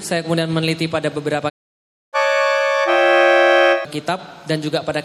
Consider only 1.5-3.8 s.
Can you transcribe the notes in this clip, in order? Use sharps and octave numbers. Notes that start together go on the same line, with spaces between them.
C#5 D#5 A5 C#6 D6 F#6
F4 C#5 D#5 E5 G5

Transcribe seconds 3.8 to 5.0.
kitab dan juga pada